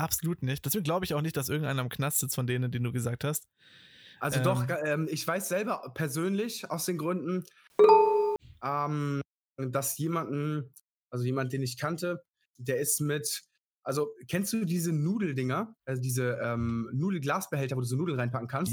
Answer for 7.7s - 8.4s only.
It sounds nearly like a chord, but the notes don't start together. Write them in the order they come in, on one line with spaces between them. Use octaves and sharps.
G#4 A4 A5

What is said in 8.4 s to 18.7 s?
ähm, dass jemanden, also jemand, den ich kannte, der ist mit, also kennst du diese Nudeldinger, also diese ähm, Nudelglasbehälter, wo du so Nudeln reinpacken kannst,